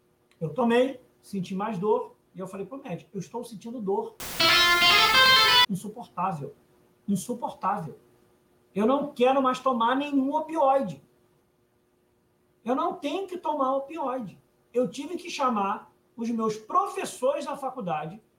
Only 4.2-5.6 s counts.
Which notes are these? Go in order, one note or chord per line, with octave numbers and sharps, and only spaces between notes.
E4
F4
F4
G#4
A4
C5
C5
A4
B4